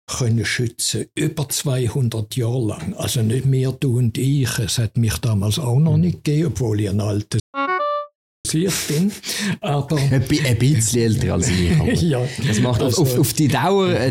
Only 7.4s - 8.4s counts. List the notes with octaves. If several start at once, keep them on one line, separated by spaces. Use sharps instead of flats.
C#4
F#4
D5